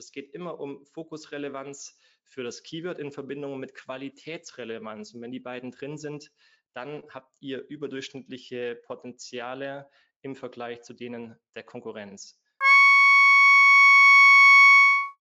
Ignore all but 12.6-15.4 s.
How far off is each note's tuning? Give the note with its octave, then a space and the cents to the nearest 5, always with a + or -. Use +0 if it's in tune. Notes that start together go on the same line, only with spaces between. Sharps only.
C#6 +5